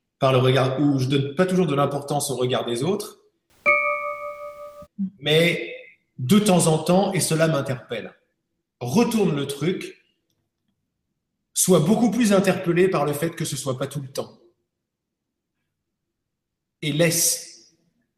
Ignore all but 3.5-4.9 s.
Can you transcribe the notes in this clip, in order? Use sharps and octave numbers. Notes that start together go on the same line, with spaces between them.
D5 D6 D#6 C#7 D7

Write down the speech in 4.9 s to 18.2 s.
mais de temps en temps, et cela m'interpelle. Retourne le truc, sois beaucoup plus interpellé par le fait que ce soit pas tout le temps. Et laisse,